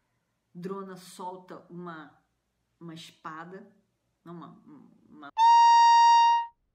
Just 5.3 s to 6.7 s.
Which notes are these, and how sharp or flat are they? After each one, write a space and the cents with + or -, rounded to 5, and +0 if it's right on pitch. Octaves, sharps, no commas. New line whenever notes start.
A#5 +5